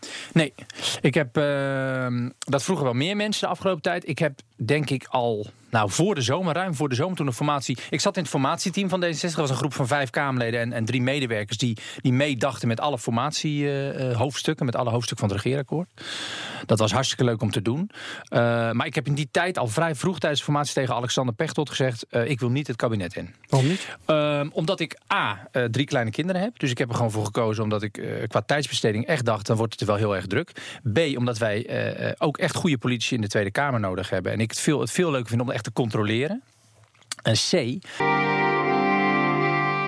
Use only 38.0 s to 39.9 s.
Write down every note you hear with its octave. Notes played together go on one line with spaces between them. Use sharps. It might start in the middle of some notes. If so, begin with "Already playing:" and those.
Already playing: D3 G3 C4 F4 G4 A#4
G4
G4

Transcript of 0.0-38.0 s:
Nee. Ik heb ehm, dat vroegen wel meer mensen de afgelopen tijd. Ik heb denk ik al nou, voor de zomer, ruim voor de zomer, toen een formatie. Ik zat in het formatieteam van D66. Dat was een groep van vijf Kamerleden en, en drie medewerkers die, die meedachten met alle formatiehoofdstukken, uh, met alle hoofdstukken van het regeerakkoord. Dat was hartstikke leuk om te doen. Uh, maar ik heb in die tijd al vrij vroeg tijdens de formatie tegen Alexander Pechtold gezegd: ik wil niet het kabinet in. Waarom niet? omdat ik A, drie kleine kinderen heb. Dus ik heb er gewoon voor gekozen omdat ik qua tijdsbesteding echt dacht: dan wordt het er wel heel erg druk. B, omdat wij ook echt goede politici in de Tweede Kamer nodig hebben. En ik het veel, het veel leuker vind om echt te controleren. En C,